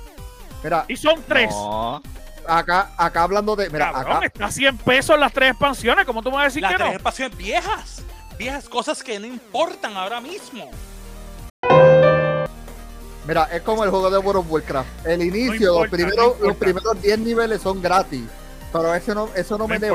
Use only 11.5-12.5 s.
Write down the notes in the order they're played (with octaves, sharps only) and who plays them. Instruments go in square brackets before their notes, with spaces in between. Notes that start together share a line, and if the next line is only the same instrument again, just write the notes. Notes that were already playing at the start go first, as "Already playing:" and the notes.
[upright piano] B4
D#2 D#3 G3 C5
D5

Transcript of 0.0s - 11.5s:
Mira, Y son tres. No. acá, acá hablando de. Mira, Cabrón, acá. está a 100 pesos las tres expansiones. ¿Cómo tú me vas a decir Las que tres no? expansiones viejas. Viejas cosas que no importan ahora mismo.